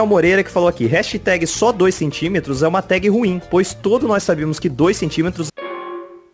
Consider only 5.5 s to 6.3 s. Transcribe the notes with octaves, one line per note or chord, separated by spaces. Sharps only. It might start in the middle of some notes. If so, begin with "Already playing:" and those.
F4 G4 C#5